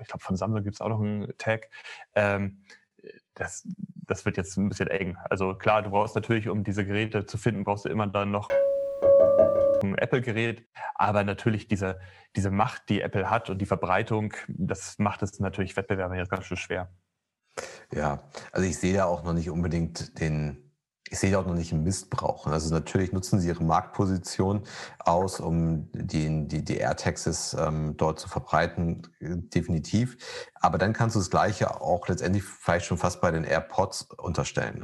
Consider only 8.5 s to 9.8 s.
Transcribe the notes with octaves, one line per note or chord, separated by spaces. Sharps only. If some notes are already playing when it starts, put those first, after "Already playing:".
Already playing: C#5
C#5
D5
D5
C#5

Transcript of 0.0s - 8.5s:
ich glaube, von Samsung gibt es auch noch einen Tag. Ähm, das, das wird jetzt ein bisschen eng. Also klar, du brauchst natürlich, um diese Geräte zu finden, brauchst du immer dann noch